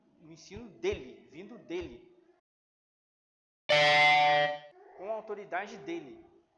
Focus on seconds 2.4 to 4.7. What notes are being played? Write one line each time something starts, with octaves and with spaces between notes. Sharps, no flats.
D5 F#5